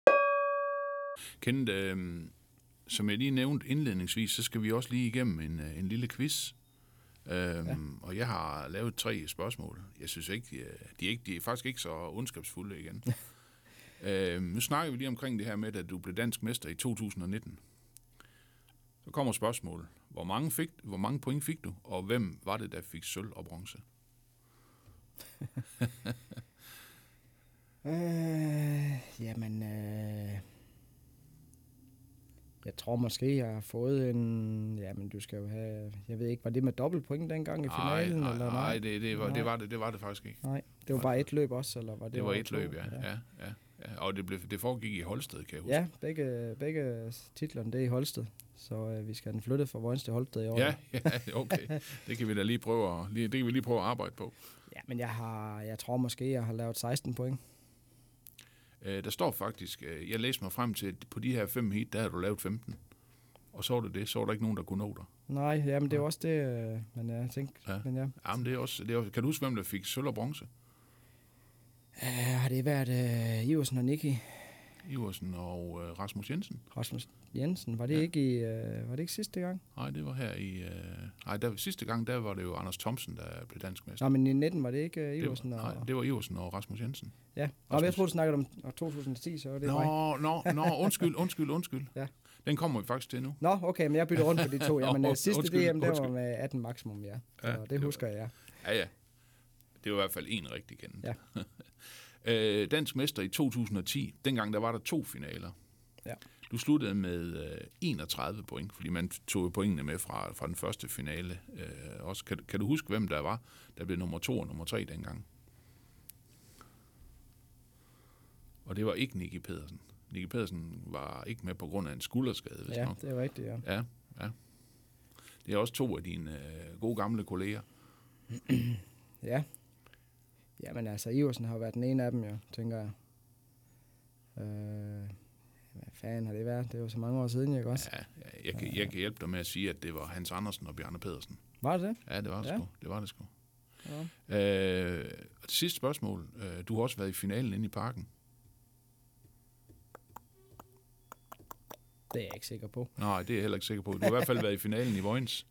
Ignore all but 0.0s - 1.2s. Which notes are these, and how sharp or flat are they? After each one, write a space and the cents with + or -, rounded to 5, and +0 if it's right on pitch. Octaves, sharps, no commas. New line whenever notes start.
C#5 +45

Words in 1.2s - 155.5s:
Kenneth, øh, som jeg lige nævnte indledningsvis, så skal vi også lige igennem en, øh, en lille quiz. Øhm, ja. Og jeg har lavet tre spørgsmål. Jeg synes ikke, de er, ikke, de er faktisk ikke så ondskabsfulde igen. øhm, nu snakker vi lige omkring det her med, at du blev dansk mester i 2019. Så kommer spørgsmålet. Hvor mange, fik, hvor mange point fik du, og hvem var det, der fik sølv og bronze? øh, jamen, øh, jeg tror måske, jeg har fået en... Ja, men du skal jo have... Jeg ved ikke, var det med dobbelt point dengang i finalen? Nej, eller nej, det, det, var, nej. det, var det, det var det faktisk ikke. Nej, det var bare et løb også, eller var det? Det var et løb, ja. ja. ja, ja, ja. Og det, blev, det foregik i Holsted, kan jeg huske. Ja, begge, begge titlerne, det er i Holsted. Så øh, vi skal den flytte fra Vojens til Holsted i år. Ja, ja, okay. Det kan vi da lige prøve at, det kan vi lige prøve at arbejde på. Ja, men jeg, har, jeg tror måske, jeg har lavet 16 point. Øh, der står faktisk, øh, jeg læste mig frem til, at på de her fem hit, der har du lavet 15. og så var det det. Så var der ikke nogen, der kunne nå dig. Nej, jamen det er også det, øh, men jeg tænkte, Ja. ja. men ja. Jamen, det er også, det er også, kan du huske, hvem der fik sølv og bronze? Uh, har det været uh, Iversen og Nicky Iversen og øh, Rasmus Jensen. Rasmus Jensen? Var det, Ja. ikke, i, uh, var det ikke sidste gang? Nej, det var her i... Øh, nej, der, sidste gang, der var det jo Anders Thomsen, der blev dansk mester. Nå, men i 19 var det ikke det, Iversen var, og... nej, det var Iversen og Rasmus Jensen. Ja, Nå, Rasmus. men jeg troede, du snakkede om 2010, så var det mig. Nå, nå, nå, undskyld, undskyld, undskyld. Ja. Den kommer vi faktisk til nu. Nå, okay, men jeg bytter rundt på de to. Jamen, Nå, øh, sidste undskyld, DM, det var med 18 maksimum, ja. Så Ja, det det var- husker jeg, Ja, ja. Det var i hvert fald en rigtig kendt. Ja. øh, dansk mester i 2010. Dengang der var der to finaler. ja. Du sluttede med øh, 31 point, fordi man tog pointene med fra, fra den første finale. Øh, også. Kan, kan du huske, hvem der var, der blev nummer to og nummer tre dengang? Og det var ikke Nicky Pedersen. Nicky Pedersen var ikke med på grund af en skulderskade, hvis Ja, nok. det er rigtigt, ja. Ja, ja. Det er også to af dine øh, gode gamle kolleger. Ja. Jamen altså, Iversen har været den ene af dem, jo, tænker jeg. Øh, hvad fanden har det været? Det er jo så mange år siden, ikke også? Ja, jeg, kan, jeg kan hjælpe dig med at sige, at det var Hans Andersen og Bjarne Pedersen. Var det det? Ja, det var det Ja. sgu. Det var det sgu. Ja. Øh, og det sidste spørgsmål. Øh, du har også været i finalen inde i parken. Det er jeg ikke sikker på. Nej, det er jeg heller ikke sikker på. Du har i hvert fald været i finalen i Vojens.